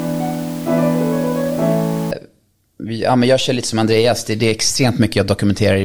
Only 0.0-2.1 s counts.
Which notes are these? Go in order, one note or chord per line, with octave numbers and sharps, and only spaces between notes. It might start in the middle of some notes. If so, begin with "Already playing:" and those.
Already playing: E3 B3 D4
F#5
E3 B3 D4 E5
D5
B4
A4
C#5
B4
C#5
D5
E3 A3 C#4 E5